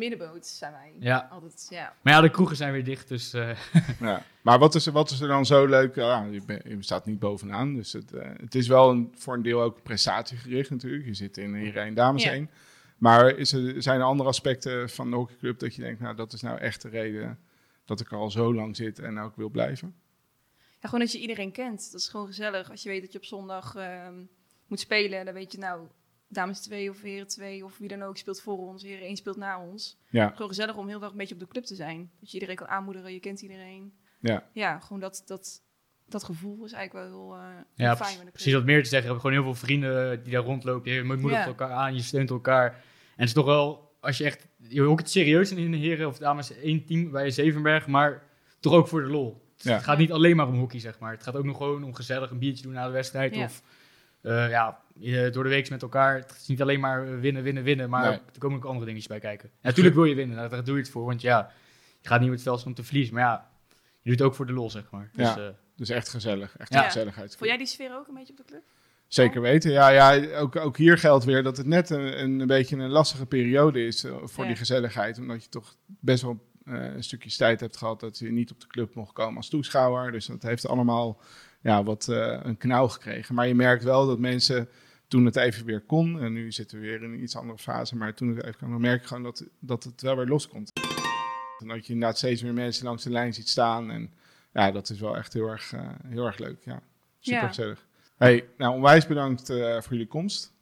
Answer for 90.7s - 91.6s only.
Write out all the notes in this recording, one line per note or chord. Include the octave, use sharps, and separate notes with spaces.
C5
D6
C5
D6
A#5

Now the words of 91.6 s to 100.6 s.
En dat je inderdaad steeds meer mensen langs de lijn ziet staan. En ja, dat is wel echt heel erg, eh, heel erg leuk. Ja, super Ja. gezellig. Hey, nou onwijs bedankt eh, voor jullie komst.